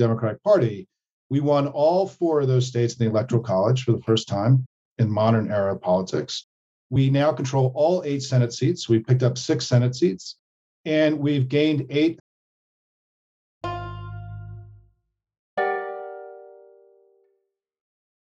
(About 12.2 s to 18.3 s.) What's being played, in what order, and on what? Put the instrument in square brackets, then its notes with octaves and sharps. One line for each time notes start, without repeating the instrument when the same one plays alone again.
[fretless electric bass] G#1 [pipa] F4
[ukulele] G4 A#4 D5 F#5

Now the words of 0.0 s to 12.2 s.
Democratic Party, we won all four of those states in the electoral college for the first time in modern era politics. We now control all eight Senate seats. We picked up six Senate seats, and we've gained eight